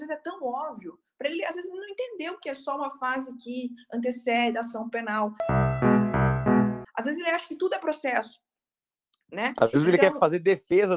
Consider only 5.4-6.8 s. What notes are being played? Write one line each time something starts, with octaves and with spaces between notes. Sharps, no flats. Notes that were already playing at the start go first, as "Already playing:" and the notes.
Already playing: E5
C2
B2 G#3
C2
B2 G#3